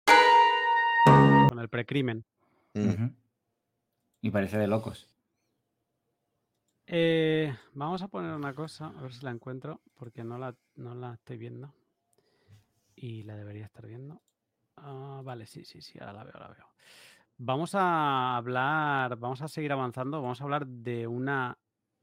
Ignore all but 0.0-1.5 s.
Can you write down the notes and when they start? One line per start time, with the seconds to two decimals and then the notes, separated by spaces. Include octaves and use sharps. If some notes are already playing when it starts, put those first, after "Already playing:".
0.08 G#4 A#4 B4 A#5
1.07 C#2